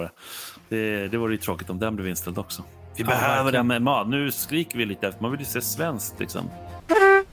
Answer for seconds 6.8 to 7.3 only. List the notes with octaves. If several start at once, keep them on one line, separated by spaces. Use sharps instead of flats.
E4
A4
G4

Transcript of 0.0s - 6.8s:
då. Det, det vore ju tråkigt om den blev inställd också. Vi Ja, behöver verkligen. mat. Nu skriker vi lite efter, man vill ju se svenskt liksom.